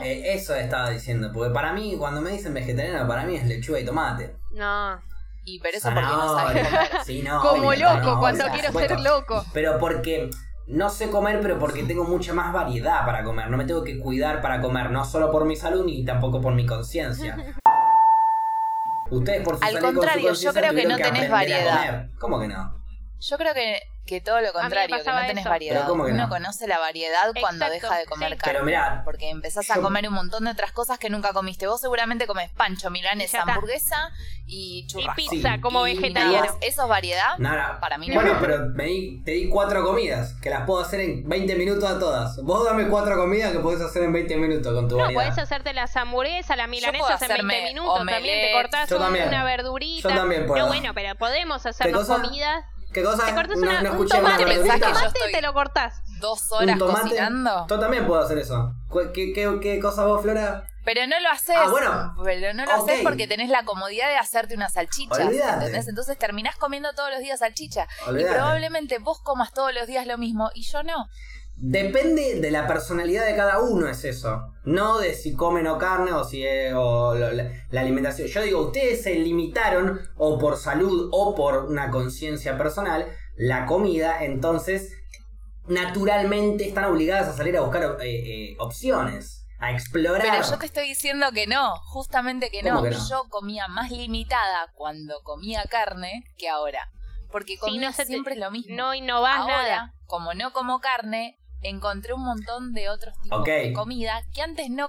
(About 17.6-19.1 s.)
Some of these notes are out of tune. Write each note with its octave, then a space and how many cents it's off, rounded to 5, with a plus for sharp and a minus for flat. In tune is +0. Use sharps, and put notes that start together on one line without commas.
A5 +20